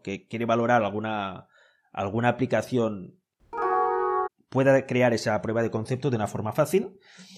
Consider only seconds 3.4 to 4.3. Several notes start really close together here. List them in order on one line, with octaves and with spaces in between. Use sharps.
A#4 G#4 F#4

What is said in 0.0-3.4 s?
Que quiere valorar alguna, alguna aplicación